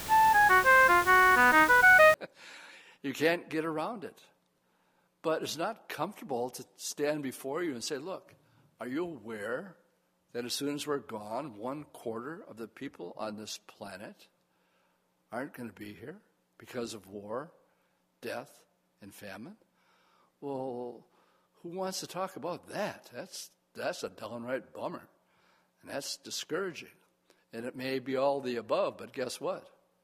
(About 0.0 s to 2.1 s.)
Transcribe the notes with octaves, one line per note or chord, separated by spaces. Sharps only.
A5
G#5
F#4
C5
F4
F#4
B3
D#4
B4
F#5
D#5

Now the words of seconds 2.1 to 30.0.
you can't get around it. But it's not comfortable to stand before you and say, look, are you aware that as soon as we're gone, one quarter of the people on this planet aren't going to be here because of war, death, and famine? Well, who wants to talk about that? That's, that's a downright bummer. And that's discouraging. And it may be all the above, but guess what?